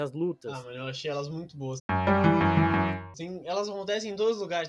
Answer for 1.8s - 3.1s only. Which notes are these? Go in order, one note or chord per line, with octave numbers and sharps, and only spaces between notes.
F#2
G3
E3
F#2
E3
F#2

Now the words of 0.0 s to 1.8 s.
as lutas. Ah, mano, eu achei elas muito boas.